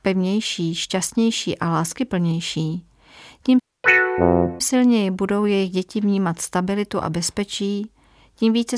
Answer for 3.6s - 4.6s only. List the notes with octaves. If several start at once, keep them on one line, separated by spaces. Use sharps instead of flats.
F#4 A4 B4
F2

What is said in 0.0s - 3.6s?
pevnější, šťastnější a láskyplnější, tím